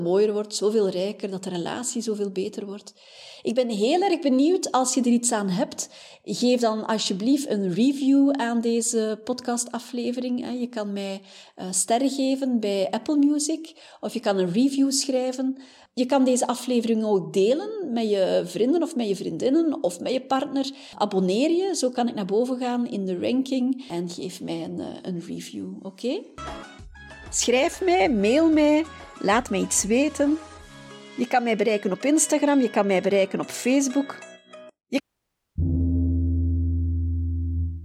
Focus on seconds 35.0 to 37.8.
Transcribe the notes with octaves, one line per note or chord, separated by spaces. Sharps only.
E2 E3 C4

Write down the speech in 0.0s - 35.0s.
mooier wordt, zoveel rijker, dat de relatie zoveel beter wordt. Ik ben heel erg benieuwd, als je er iets aan hebt, geef dan alsjeblieft een review aan deze podcastaflevering. Je kan mij eh, sterren geven bij Apple Music, of je kan een review schrijven. Je kan deze aflevering ook delen met je vrienden of met je vriendinnen of met je partner. Abonneer je, zo kan ik naar boven gaan in de ranking en geef mij een, eh, een review, oké? Schrijf mij, mail mij, laat mij iets weten. Je kan mij bereiken op Instagram, je kan mij bereiken op Facebook. Je